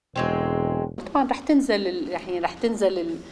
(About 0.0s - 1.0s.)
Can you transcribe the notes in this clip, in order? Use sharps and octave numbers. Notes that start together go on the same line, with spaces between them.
E1 F#3 G#3 C4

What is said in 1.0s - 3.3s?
طبعا رح تنزل يعني رح تنزل ال-